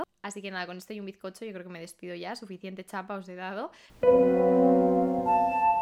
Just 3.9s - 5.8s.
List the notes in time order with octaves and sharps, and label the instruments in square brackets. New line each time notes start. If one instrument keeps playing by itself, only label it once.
[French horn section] F#3 B3 C4 [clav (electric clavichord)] B4 [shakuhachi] F5
[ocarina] A5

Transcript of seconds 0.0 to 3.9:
Así que nada, con esto y un bizcocho yo creo que me despido ya, suficiente chapa os he dado.